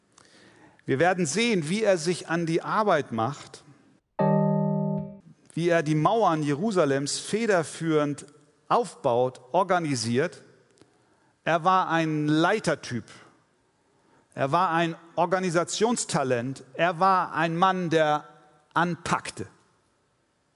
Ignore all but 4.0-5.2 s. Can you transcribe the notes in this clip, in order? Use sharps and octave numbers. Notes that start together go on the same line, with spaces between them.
D#3 G3 G4 C#5 D#5 A5